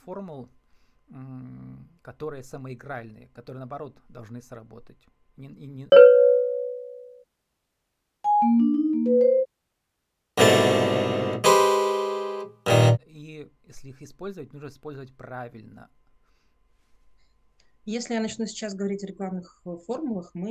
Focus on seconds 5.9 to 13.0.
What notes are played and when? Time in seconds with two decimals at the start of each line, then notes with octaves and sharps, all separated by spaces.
5.92 B4 C#5
8.24 G#5
8.42 A#3
8.60 D4
8.74 D#4
8.93 A#3
9.06 B4
9.21 C5
10.38 C2 G#2 B2 D3 A3 A5
11.44 G#3 G4 B4 C5
12.67 G2 A#2 D#3